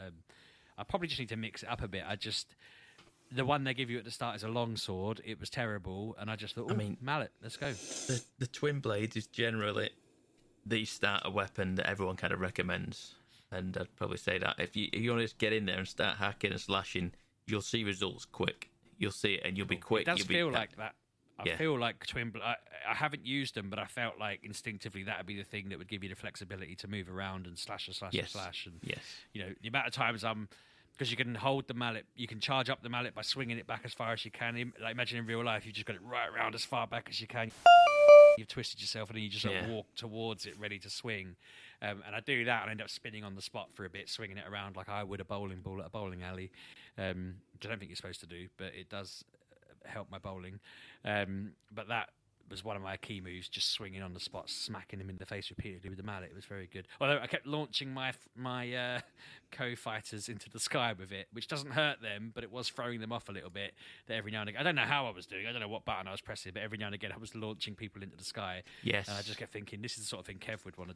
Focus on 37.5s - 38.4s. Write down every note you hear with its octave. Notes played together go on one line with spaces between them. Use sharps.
F5
D5
D5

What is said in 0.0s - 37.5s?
Um, I probably just need to mix it up a bit. I just the one they give you at the start is a long sword. It was terrible, and I just thought, "I mean- mallet, let's go." The the twin blades is generally the starter weapon that everyone kind of recommends, and I'd probably say that if you if you want to just get in there and start hacking and slashing, you'll see results quick. You'll see it, and you'll be quick. It does you'll be feel like that. I Yeah. feel like twin. I, I haven't used them, but I felt like instinctively that would be the thing that would give you the flexibility to move around and slash and slash and slash. And Yes. you know the amount of times I'm because you can hold the mallet, you can charge up the mallet by swinging it back as far as you can. Like imagine in real life, you've just got it right around as far back as you can.